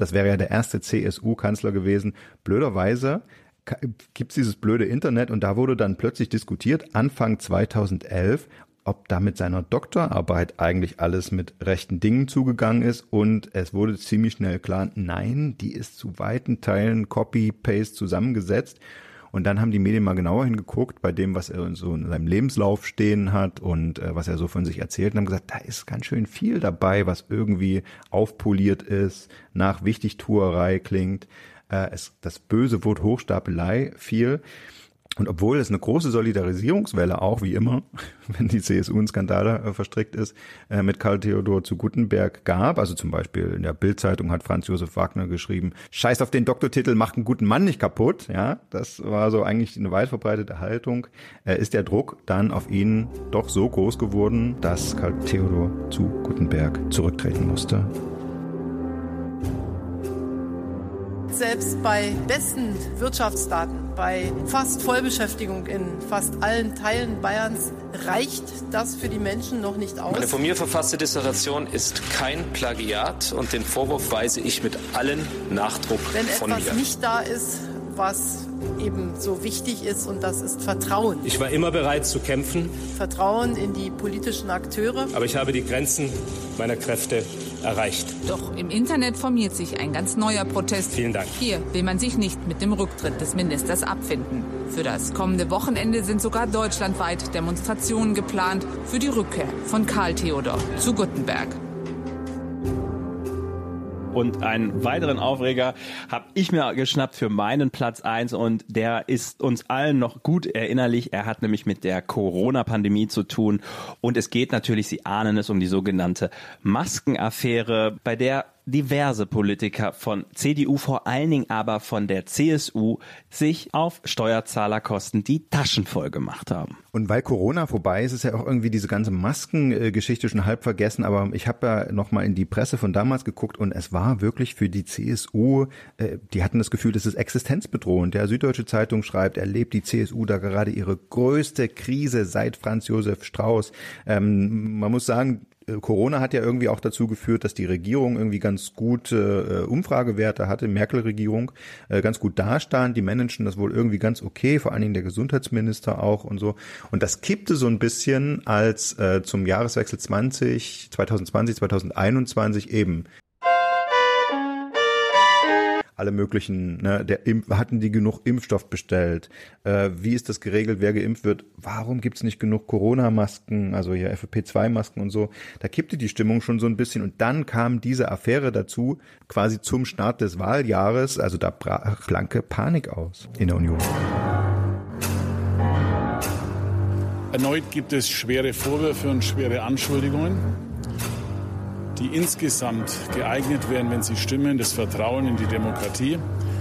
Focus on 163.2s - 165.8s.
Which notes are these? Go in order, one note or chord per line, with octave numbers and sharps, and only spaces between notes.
C5 F5
B4 D5
C#4
A#4 D5
D5 B5
D#4 G#4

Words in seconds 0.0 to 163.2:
Das wäre ja der erste CSU-Kanzler gewesen. Blöderweise gibt's dieses blöde Internet und da wurde dann plötzlich diskutiert, Anfang 2011, ob da mit seiner Doktorarbeit eigentlich alles mit rechten Dingen zugegangen ist und es wurde ziemlich schnell klar, nein, die ist zu weiten Teilen Copy-Paste zusammengesetzt und dann haben die Medien mal genauer hingeguckt bei dem, was er so in seinem Lebenslauf stehen hat und äh, was er so von sich erzählt und haben gesagt, da ist ganz schön viel dabei, was irgendwie aufpoliert ist, nach Wichtigtuerei klingt. Äh, es, das böse Wort Hochstapelei fiel. Und obwohl es eine große Solidarisierungswelle auch, wie immer, wenn die CSU in Skandale äh, verstrickt ist, äh, mit Karl Theodor zu Gutenberg gab, also zum Beispiel in der Bildzeitung hat Franz Josef Wagner geschrieben, Scheiß auf den Doktortitel, macht einen guten Mann nicht kaputt, ja, das war so eigentlich eine weit verbreitete Haltung, äh, ist der Druck dann auf ihn doch so groß geworden, dass Karl Theodor zu Gutenberg zurücktreten musste. Selbst bei besten Wirtschaftsdaten, bei fast Vollbeschäftigung in fast allen Teilen Bayerns reicht das für die Menschen noch nicht aus. Meine von mir verfasste Dissertation ist kein Plagiat und den Vorwurf weise ich mit allen Nachdruck Wenn von etwas mir. nicht da ist, was eben so wichtig ist und das ist Vertrauen. Ich war immer bereit zu kämpfen, Vertrauen in die politischen Akteure. aber ich habe die Grenzen meiner Kräfte erreicht. Doch im Internet formiert sich ein ganz neuer Protest. Vielen Dank. Hier will man sich nicht mit dem Rücktritt des Ministers abfinden. Für das kommende Wochenende sind sogar deutschlandweit Demonstrationen geplant für die Rückkehr von Karl Theodor zu Gutenberg. Und einen weiteren Aufreger habe ich mir geschnappt für meinen Platz eins und der ist uns allen noch gut erinnerlich. Er hat nämlich mit der Corona-Pandemie zu tun und es geht natürlich, Sie ahnen es, um die sogenannte Maskenaffäre, bei der diverse Politiker von CDU, vor allen Dingen aber von der CSU, sich auf Steuerzahlerkosten die Taschen voll gemacht haben. Und weil Corona vorbei ist, ist ja auch irgendwie diese ganze Maskengeschichte schon halb vergessen. Aber ich habe ja noch mal in die Presse von damals geguckt und es war wirklich für die CSU, äh, die hatten das Gefühl, das ist existenzbedrohend. Der Süddeutsche Zeitung schreibt, erlebt die CSU da gerade ihre größte Krise seit Franz Josef Strauß. Ähm, man muss sagen, Corona hat ja irgendwie auch dazu geführt, dass die Regierung irgendwie ganz gute äh, Umfragewerte hatte, Merkel-Regierung, äh, ganz gut dastand. Die managen das wohl irgendwie ganz okay, vor allen Dingen der Gesundheitsminister auch und so. Und das kippte so ein bisschen, als äh, zum Jahreswechsel 20, 2020, 2021 eben